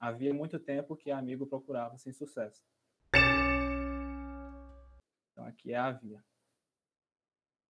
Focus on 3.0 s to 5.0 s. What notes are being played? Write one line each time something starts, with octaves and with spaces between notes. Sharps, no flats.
B1 C#4 D6 A6 C#7 E7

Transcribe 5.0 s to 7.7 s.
Então aqui é havia.